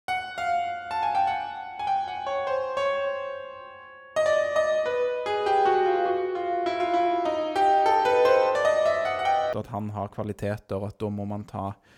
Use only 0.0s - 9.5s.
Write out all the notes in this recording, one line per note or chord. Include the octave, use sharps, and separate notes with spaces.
F#5
F5
A5
G#5
G5
F#5
G#5
G5
F#5
C#5
C5
C#5
D#5
D5
D#5
B4
G#4
G4
F#4
F4
F#4
F4
E4
F4
E4
D#4
G4
A4
B4
C5
D5
D#5
E5
F#5
F#5
G5